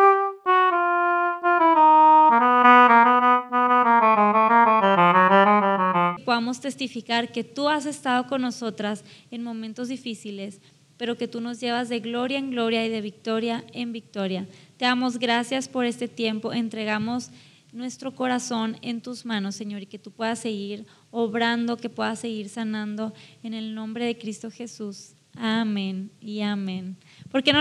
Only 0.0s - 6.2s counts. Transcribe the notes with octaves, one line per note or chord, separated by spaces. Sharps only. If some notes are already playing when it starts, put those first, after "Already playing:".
Already playing: G4
F#4
F4
F4
E4
D#4
A#3
B3
B3
A#3
B3
B3
B3
B3
A#3
A3
G#3
A3
A#3
A3
G3
F3
F#3
G3
G#3
G3
F#3
F3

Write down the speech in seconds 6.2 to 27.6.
podamos testificar que tú has estado con nosotras en momentos difíciles, pero que tú nos llevas de gloria en gloria y de victoria en victoria. Te damos gracias por este tiempo, entregamos nuestro corazón en tus manos, Señor, y que tú puedas seguir obrando, que puedas seguir sanando en el nombre de Cristo Jesús. Amén y amén. ¿Por qué no